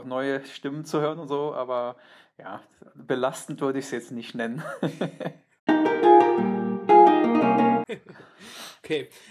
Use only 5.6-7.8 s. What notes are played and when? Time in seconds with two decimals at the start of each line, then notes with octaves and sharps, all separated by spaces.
5.69 D#4 G4
5.85 G4 A#4
6.03 F4 G#4
6.20 G4 A#4
6.37 A#2 G3
6.89 F4 G#4
7.06 D#4 G4
7.24 A#3
7.35 D#4
7.41 C3 G3 A#3 C#4
7.58 A#3 C#4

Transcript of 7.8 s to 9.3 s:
okay.